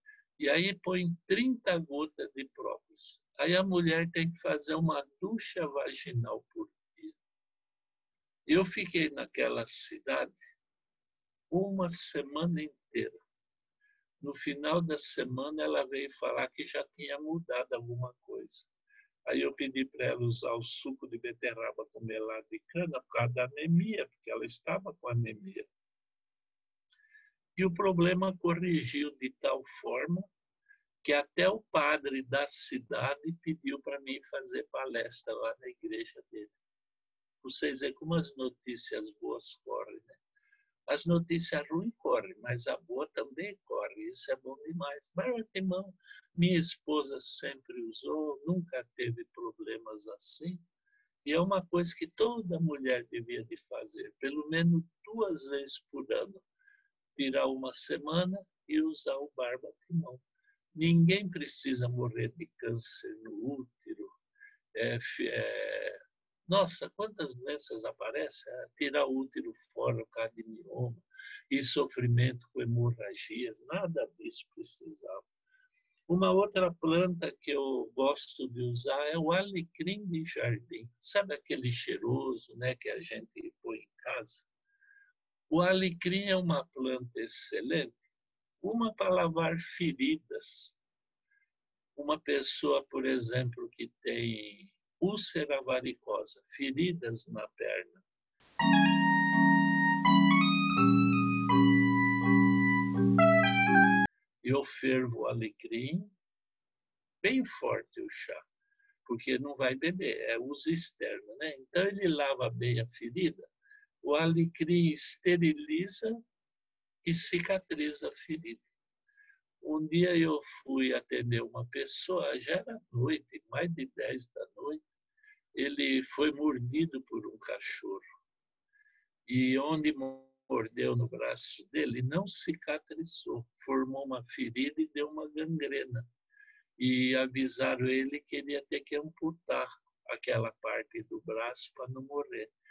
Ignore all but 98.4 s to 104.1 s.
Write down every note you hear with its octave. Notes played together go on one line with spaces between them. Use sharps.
E3 G3 A#3 C#4 A#5
G#5
A#5
E3 G3 A#3 C#4
E3 G3 A#3 C#4 B5
C#6
D#6
D#6
A#2 G3 C#4 G4 E6
D#6
A#2 G3 C#4 G4 B5
A#2 G3 C#4 G4
A#2 G3 C#4 G4
E5
G5
G3 C#4 E4 G4 G#5
G5
G#5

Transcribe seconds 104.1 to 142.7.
eu fervo o alecrim, bem forte o chá, porque não vai beber, é uso externo, né? Então ele lava bem a ferida, o alecrim esteriliza e cicatriza a ferida. Um dia eu fui atender uma pessoa, já era noite, mais de 10 da noite, ele foi mordido por um cachorro. E onde mordeu no braço dele, não cicatrizou, formou uma ferida e deu uma gangrena. E avisaram ele que ele ia ter que amputar aquela parte do braço para não morrer.